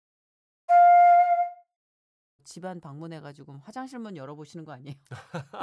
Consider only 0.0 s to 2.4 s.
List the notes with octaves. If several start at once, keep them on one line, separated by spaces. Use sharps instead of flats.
F5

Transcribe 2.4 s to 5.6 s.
집안 방문해 가지고 화장실 문 열어 보시는 거 아니에요?